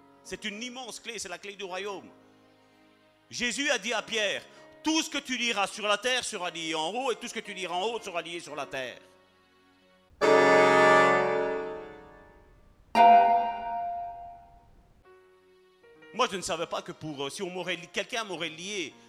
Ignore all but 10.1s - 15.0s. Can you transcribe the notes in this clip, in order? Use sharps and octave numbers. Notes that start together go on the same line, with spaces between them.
C#3 F#3 G#3 D#4 A4 D5
B4 F5 G5 A#5